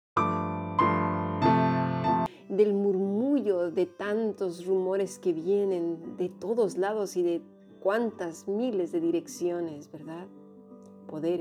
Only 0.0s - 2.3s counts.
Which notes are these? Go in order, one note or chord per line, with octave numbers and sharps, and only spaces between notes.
G2 F3 A3 D6
G2 F3 A3 C6
C3 F3 A3 A5
C3 F3 A3 A5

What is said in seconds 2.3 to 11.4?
del murmullo de tantos rumores que vienen de todos lados y de cuántas miles de direcciones, ¿verdad? Poder